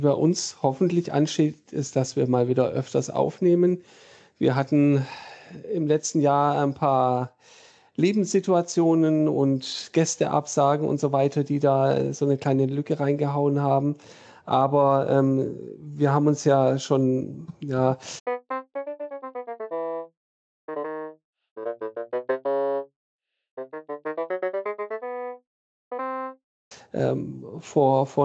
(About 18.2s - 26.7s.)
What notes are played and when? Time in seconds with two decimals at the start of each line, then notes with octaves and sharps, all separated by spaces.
18.27 B3
18.51 C4
18.75 C#4
18.87 D4
19.00 D4
19.11 C#4
19.23 C4
19.35 B3
19.47 A#3
19.60 A3
19.71 E3
20.68 D#3
20.76 D3
20.84 D#3
21.57 A2
21.65 A#2
21.81 A2
21.96 A#2
22.13 B2
22.29 C3
22.45 C#3
23.57 C3
23.73 D#3
23.89 D3
24.05 D#3
24.17 E3
24.30 F#3
24.42 F#3
24.54 G3
24.66 G#3
24.79 G#3
24.90 A3
25.02 B3
25.91 B3
25.99 C4